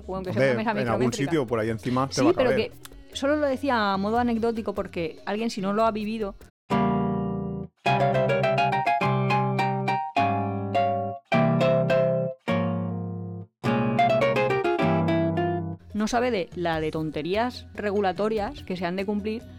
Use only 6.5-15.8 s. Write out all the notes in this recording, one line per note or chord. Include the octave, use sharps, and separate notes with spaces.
E2 C#3 G3 A#3
C#2 C3 G3 F5 G#5
C#5 F5
C5 E5
A#4 C#5
E5 G5
F5 G#5
G5 A#5
F5 G#5
C3 E3 G3 G#5 C6
G#5 C6
G5 A#5
G5 A#5
G#2 G3 C#4 F5 G#5
C#5 F5
C3 E3 G3 A#3 E5 G5
C5 E5
C5 E5
G#2 F3 A#3 A#4 C#5
C2 A#2 G#3 C#4
F5
E5
A#4 C#5
G#4 C5
G4 A#4
F4 G#4
G2 E3 A#3 C#4 E4 G4
E4
F4